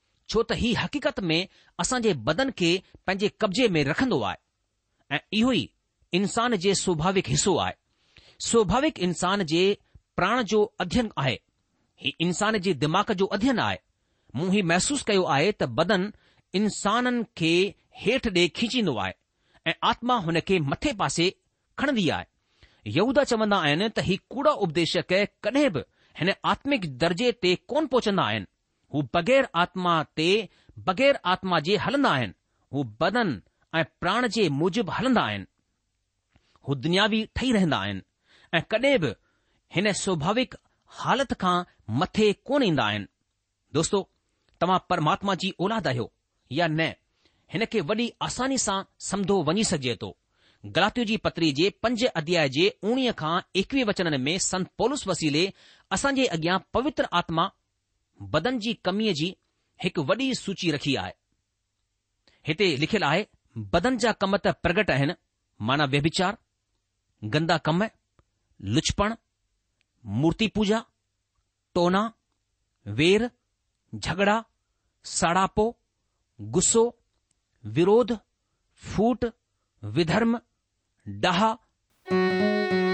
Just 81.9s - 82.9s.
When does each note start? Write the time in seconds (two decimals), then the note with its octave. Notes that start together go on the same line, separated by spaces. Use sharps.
82.10 F#3 F#4
82.30 F#3
82.40 G#3
82.71 F#3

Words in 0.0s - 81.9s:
छो त ही हक़ीक़त में असां जे बदन खे पंहिंजे कब्ज़े में रखंदो आहे ऐ इहो ई इंसान जे स्वाभाविक हिसो आहे स्वाभाविक इंसान जे प्राण जो अध्ययन आहे हीउ इंसान जे दिमाग़ जो अध्यन आहे मूं हीउ महसूसु कयो आहे त बदन इंसाननि खे हेठि ॾे खीचींदो आहे ऐं आत्मा हुन खे मथे पासे खणंदी आहे चवंदा आहिनि त ही कूड़ा उपदेशक कडहिं बि हिन आत्मिक दर्जे ते कोन पहुचंदा आहिनि हू बग़ैर आत्मा ते बग़ैर आत्मा जे हलंदा आहिनि हू बदन ऐं प्राण जे मूजिब हलंदा आहिनि हू दुनियावी ठही रहंदा आहिनि ऐं कडहिं बि हिन स्वाभाविक हालत खां मथे कोन ईंदा आहिनि दोस्तो तव्हां परमात्मा जी औलाद आहियो या न हिन खे वॾी आसानी सां समधो वञी सघे थो गलातियो जी पत्री जे पंज अध्याय जे उणिवीह खां एकवीह वचननि में संत पोलुस वसीले असां जे अॻियां पवित्र आत्मा बदन जी कमीअ जी हिकु वॾी सूची रखी आहे हिते लिखियलु आहे बदन जा कम त प्रगट आहिनि माना व्यभिचार गंदा कम लुचपण मूर्ति पूजा टोना वेर झगड़ा साड़ापो गुस्सो विरोध फूट विधर्म ॾहा